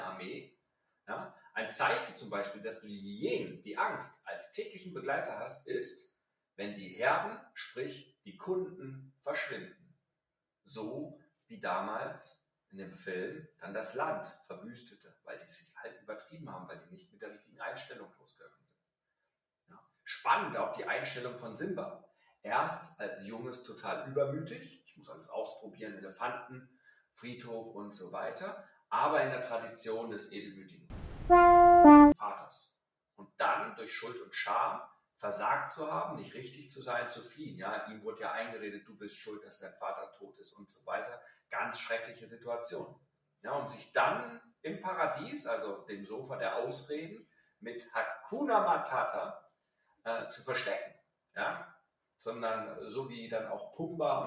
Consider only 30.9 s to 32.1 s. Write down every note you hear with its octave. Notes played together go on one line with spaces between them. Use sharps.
F4
D4